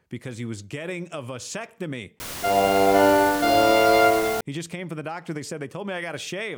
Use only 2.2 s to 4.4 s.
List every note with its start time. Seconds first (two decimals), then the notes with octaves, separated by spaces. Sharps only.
2.44 G2 F5
2.94 D4
3.43 A2 F5